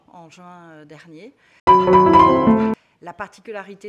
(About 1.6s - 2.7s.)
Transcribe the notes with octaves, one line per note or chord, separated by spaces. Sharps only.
F#3 B5
F#3
B5
E4
B5
C6
C4
A3